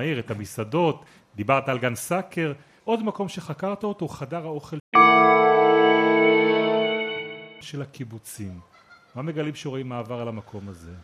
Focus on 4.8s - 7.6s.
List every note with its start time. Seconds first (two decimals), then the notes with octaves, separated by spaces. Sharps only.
4.95 D#3 A3 E4 F#5 D6